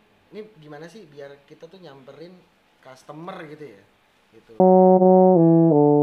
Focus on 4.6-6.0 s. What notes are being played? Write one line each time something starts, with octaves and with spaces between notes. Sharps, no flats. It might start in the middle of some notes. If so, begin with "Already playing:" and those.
Already playing: F#3
F#3
E3
D3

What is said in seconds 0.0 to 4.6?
ini gimana sih biar kita tuh nyamperin customer gitu ya? Gitu.